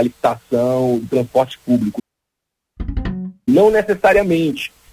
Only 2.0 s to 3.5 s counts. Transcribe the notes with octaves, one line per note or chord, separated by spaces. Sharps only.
B3
C#4
C4
F#3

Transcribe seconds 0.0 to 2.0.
licitação do transporte público.